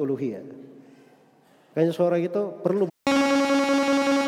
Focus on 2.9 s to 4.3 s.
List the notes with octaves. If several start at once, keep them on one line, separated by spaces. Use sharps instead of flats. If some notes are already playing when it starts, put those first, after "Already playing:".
C#4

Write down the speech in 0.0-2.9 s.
uluhiyah. Karena seorang itu perlu